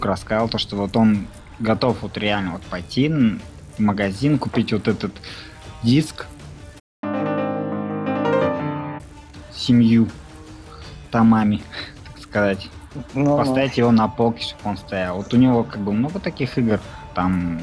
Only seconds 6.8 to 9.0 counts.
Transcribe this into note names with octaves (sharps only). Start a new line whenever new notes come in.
G#2 D4
C4
D#3
D4
G#2 C4
D#3
G#2
D#3
G#2 C4
D4
D#3 A#4
C5
F2 D5
D3